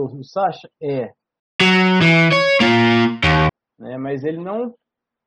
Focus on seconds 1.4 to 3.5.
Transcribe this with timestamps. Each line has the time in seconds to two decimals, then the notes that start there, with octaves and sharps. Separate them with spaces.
1.60 F#3
2.01 E3
2.32 C#5
2.60 A#3 F4
3.23 D#2